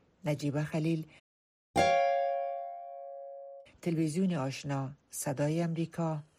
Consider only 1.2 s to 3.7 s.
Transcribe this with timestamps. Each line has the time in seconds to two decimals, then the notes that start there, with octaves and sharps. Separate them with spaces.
1.76 C#5 F5 G5